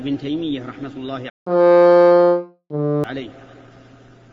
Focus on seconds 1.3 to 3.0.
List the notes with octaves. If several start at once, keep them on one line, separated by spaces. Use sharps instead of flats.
F3
D3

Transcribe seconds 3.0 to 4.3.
عليه.